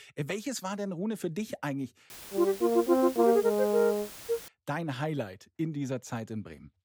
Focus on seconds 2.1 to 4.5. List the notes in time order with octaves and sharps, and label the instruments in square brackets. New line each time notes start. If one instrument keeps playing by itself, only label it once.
[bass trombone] G3 [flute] F4
[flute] G4
[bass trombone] A#3 [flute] F4
[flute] F4
[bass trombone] C4 [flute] F4
[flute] F4
[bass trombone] A#3 [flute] F4
[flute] G4
G#4
[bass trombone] G#3 [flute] A#4
[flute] C5
A#4
A#4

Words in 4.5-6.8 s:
dein Highlight in dieser Zeit in Bremen?